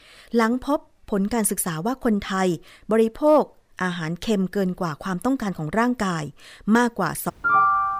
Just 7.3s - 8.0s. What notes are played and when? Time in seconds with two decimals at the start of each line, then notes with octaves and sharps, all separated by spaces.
7.44 F6
7.49 D6
7.54 G5
7.59 C6